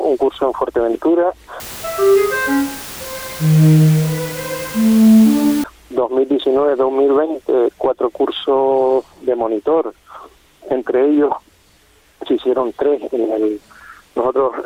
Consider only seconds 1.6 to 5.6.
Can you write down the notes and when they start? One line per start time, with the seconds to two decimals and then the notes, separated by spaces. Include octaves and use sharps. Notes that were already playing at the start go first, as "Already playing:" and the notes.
1.84 E5
1.98 G4
2.16 G#4
2.31 C5
2.48 C#4
2.98 C5
3.38 D#3
4.00 B4
4.32 C5
4.73 A3
5.23 D4